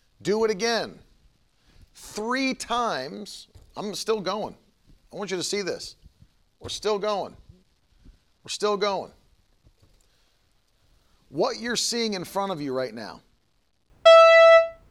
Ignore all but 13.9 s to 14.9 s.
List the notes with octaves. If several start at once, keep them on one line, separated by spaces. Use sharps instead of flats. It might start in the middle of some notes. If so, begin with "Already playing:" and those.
E5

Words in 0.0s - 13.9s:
Do it again. Three times. I'm still going. I want you to see this. We're still going. We're still going. What you're seeing in front of you right now